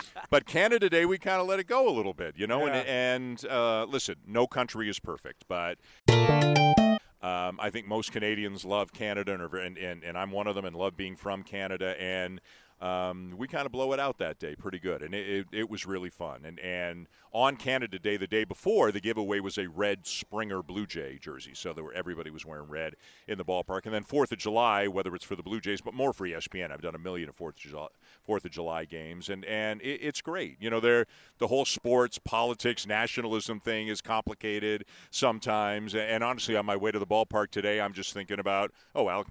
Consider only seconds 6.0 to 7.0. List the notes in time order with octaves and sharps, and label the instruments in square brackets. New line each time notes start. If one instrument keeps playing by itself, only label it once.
[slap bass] A#2 [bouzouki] A3 A#3
[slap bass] D3
[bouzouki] F4
G5
[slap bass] A3 [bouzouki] D#5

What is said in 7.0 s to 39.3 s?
Um, I think most Canadians love Canada, and, and, and, I'm one of them, and love being from Canada. And um, we kind of blow it out that day pretty good, and it, it, it was really fun. And and on Canada Day, the day before, the giveaway was a red Springer Blue Jay jersey, so there were everybody was wearing red in the ballpark. And then Fourth of July, whether it's for the Blue Jays, but more for ESPN, I've done a million of Fourth of July, Fourth of July games, and and it, it's great. You know, they're the whole sports, politics, nationalism thing is complicated sometimes. And honestly, on my way to the ballpark today, I'm just thinking about, oh, Alek